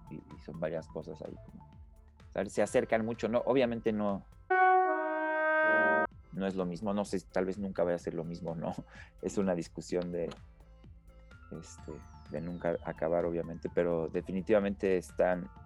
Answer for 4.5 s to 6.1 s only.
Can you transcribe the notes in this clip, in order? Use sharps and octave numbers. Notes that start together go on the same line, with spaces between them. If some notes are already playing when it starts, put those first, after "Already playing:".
Already playing: F#4
D#4
A2 G3 A#3